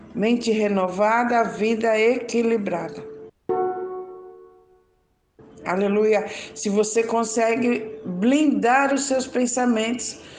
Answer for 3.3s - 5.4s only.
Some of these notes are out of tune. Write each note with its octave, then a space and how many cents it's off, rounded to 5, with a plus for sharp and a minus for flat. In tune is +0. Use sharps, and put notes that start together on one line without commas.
F#4 +0 A4 +35